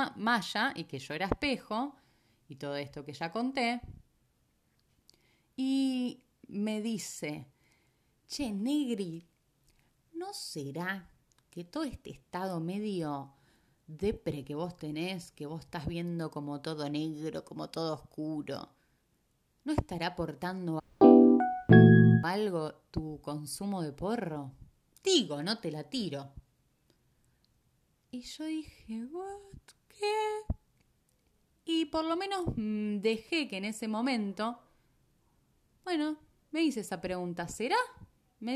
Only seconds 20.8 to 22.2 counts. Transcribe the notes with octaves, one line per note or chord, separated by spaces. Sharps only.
B3 D4 E4 G4
F#5
A#2 E3 A3 F#4 G#6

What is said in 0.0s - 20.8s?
maya y que yo era espejo y todo esto que ya conté. Y me dice, che, Negri, ¿no será que todo este estado medio depre que vos tenés, que vos estás viendo como todo negro, como todo oscuro, ¿no estará aportando